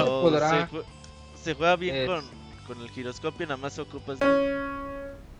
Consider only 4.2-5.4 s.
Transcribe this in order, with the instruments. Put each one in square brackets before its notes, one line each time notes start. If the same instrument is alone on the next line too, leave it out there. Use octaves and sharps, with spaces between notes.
[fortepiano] C#4